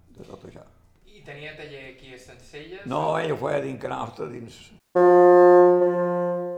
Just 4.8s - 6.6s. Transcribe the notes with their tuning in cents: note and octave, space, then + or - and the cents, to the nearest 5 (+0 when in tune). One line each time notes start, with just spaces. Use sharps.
F3 +30
F3 +15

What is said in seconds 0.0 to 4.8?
de tot això. I tenia taller aquí a Sencelles? No, ell ho feia dins que nostre, dins...